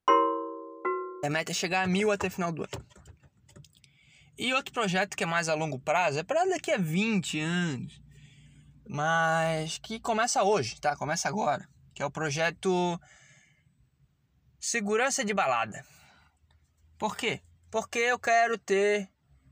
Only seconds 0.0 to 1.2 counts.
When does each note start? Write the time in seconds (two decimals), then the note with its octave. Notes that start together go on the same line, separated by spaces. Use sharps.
0.08 E4 G4 A#4 C#5 C6
0.85 F#4 B4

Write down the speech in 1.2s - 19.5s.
a meta é chegar a mil até final do ano. E outro projeto que é mais a longo prazo é para daqui a 20 anos. Mas que começa hoje, tá? Começa agora. Que é o projeto Segurança de Balada. Por quê? Porque eu quero ter,